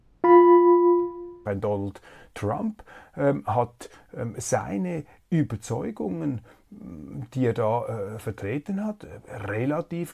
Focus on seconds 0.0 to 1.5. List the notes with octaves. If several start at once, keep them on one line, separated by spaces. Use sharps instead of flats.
F4 B5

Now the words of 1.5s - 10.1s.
ein Donald Trump ähm, hat seine Überzeugungen, die er da äh, vertreten hat, relativ